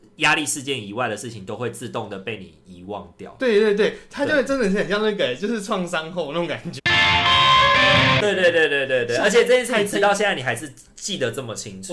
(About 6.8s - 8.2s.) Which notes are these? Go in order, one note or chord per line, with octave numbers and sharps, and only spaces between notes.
F4 A4
C#5 C6
C4 D5
E2 C3